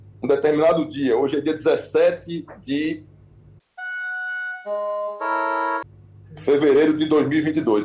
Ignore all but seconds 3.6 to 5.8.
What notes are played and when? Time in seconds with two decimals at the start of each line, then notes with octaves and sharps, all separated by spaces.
3.78 F#5
4.66 G#3
5.20 E4 A4 A#4 C#5